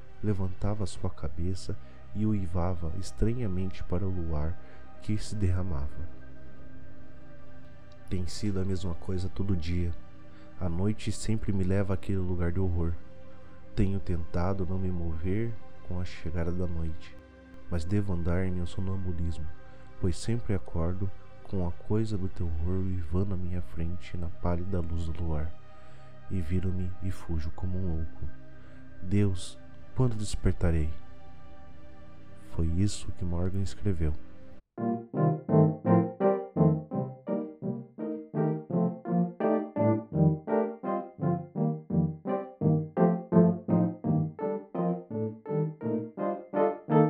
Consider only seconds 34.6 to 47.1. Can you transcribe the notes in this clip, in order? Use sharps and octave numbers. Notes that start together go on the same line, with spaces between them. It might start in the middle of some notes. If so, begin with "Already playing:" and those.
A#2 G3 A#3 F4
C3 D#3 G3 C4 F4
G2 D#3 A3 C4
A2 F3 C4 F4 A#4
G3 C4 G4 A#4 D5
F2 D#3 A3 C4
C3 G3 C4
G3 A#3 D#4 A#4 D5
C3 G3 A#3
A3 D#4 A#4 D#5
D#3 A3 D#4 G4 A#4
C3 F3 A3 C4
F3 A#3 F4
A3 D#4 G4 D5
A2 G3 D4
F2 D#3 G3
A3 D4 G4 A#4
G3 C4 F4 C5 D#5
G2 D3 F3 C4 F4
D#3 G3 A#3
F2 D#3 G3 A#3
G3 C4 G4 D5
G2 D#3 A#3
F3 A3 C4 G4
G2 F3 A3
A2 F3 C4 D#4
G2 D#3 A#3
G3 D4 A4
F3 C4 F4 A#4 D#5
A2 A3 D4 A4
D#3 G3 D4 A4
A#2 A3 D#4 A#4
G3 D4 F4 C5 D#5
G3 D4 F4 A4 D#5
D#3 A#3 D#4 A4